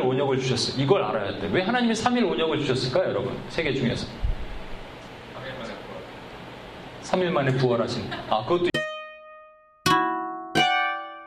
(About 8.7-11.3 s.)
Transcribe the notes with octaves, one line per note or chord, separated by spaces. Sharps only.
D#5
E4 F#4
D5 F#5 G5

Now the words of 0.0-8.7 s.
온역을 주셨어요. 이걸 알아야 돼. 왜 하나님이 3일 온역을 주셨을까요, 여러분? 세계 중에서. 3일 만에 부활하신. 아, 그것도